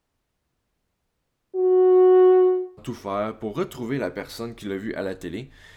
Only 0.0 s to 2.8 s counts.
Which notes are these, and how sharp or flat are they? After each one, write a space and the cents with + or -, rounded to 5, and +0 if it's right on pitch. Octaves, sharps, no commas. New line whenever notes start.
F#4 -5